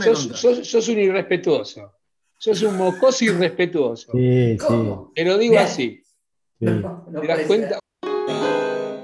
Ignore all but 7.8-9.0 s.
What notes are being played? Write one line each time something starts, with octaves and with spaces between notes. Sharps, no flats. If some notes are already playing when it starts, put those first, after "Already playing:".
F#4 G#4
C3 D#3 G#3
D4 B4 C5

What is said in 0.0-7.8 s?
sos, sos- sos un irrespetuoso. Sos un mocoso irrespetuoso. Sí, sí, ¿Cómo? Te lo digo Mirá. así. Sí. No, no ¿Te das cuenta? ser.